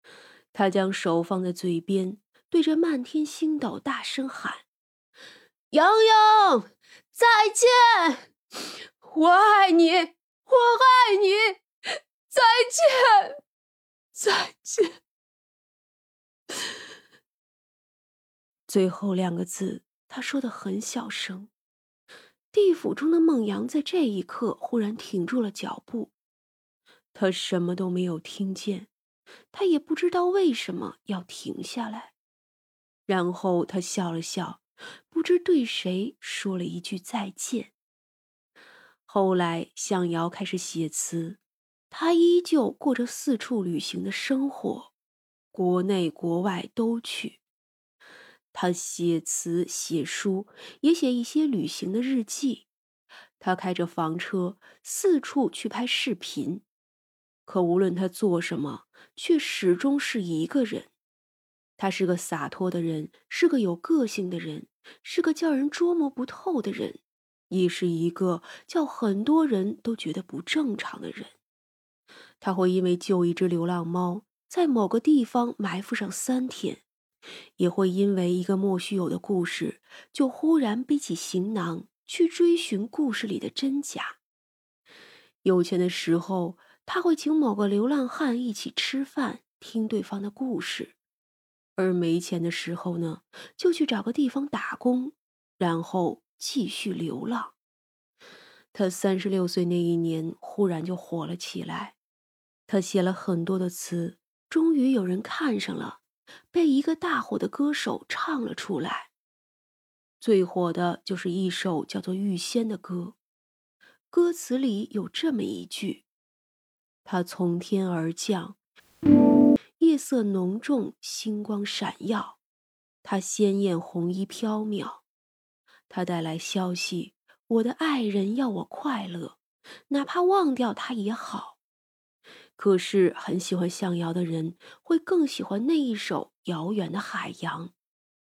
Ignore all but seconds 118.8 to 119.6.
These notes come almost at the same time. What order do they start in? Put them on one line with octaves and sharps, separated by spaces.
E4 D4 B3 A3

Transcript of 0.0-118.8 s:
他将手放在嘴边，对着漫天星斗大声喊：“洋洋，再见！”我爱你，我爱你，再见，再见。最后两个字，他说的很小声。地府中的孟阳在这一刻忽然停住了脚步，他什么都没有听见，他也不知道为什么要停下来。然后他笑了笑，不知对谁说了一句再见。后来，向瑶开始写词，他依旧过着四处旅行的生活，国内国外都去。他写词写书，也写一些旅行的日记。他开着房车四处去拍视频，可无论他做什么，却始终是一个人。他是个洒脱的人，是个有个性的人，是个叫人捉摸不透的人。亦是一个叫很多人都觉得不正常的人。他会因为救一只流浪猫，在某个地方埋伏上三天；也会因为一个莫须有的故事，就忽然背起行囊去追寻故事里的真假。有钱的时候，他会请某个流浪汉一起吃饭，听对方的故事；而没钱的时候呢，就去找个地方打工，然后。继续流浪。他三十六岁那一年，忽然就火了起来。他写了很多的词，终于有人看上了，被一个大火的歌手唱了出来。最火的就是一首叫做《玉仙》的歌，歌词里有这么一句：“他从天而降，